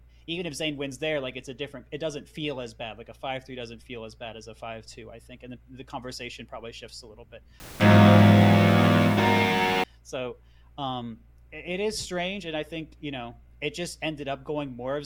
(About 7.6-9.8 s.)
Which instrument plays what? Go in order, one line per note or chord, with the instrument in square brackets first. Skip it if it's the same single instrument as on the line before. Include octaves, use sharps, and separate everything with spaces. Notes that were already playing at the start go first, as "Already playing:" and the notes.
[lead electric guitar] E2 [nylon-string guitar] G#2 F3 F#3
[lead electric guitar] F#4 A#4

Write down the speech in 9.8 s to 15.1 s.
So um, it is strange, and I think you know it just ended up going more of